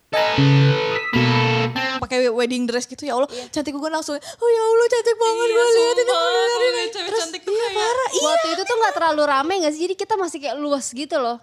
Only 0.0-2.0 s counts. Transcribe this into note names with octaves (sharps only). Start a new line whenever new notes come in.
A4 B4 D#5 G#5 A#5
C#3
D#6 E6 B6
B2 A#3 A4 B5
C4 A5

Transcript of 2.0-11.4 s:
pakai wedding dress gitu ya Allah cantik gue langsung oh ya Allah cantik banget Iya gue lihat ini cewek cantik tuh kayak parah iya Waktu itu tuh gak terlalu rame gak sih? Jadi kita masih kayak luas gitu loh.